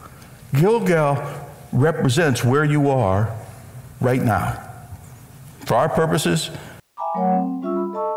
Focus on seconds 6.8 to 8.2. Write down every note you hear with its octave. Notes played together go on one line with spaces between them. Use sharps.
E5 G5 G#5 A#5 B5 D6
F#3 A3 A#4 C#5 F#5 G5
C4
G3 C#4 F4 E5 C#6 E6
B5
A4 D#5 A5 C#6 E6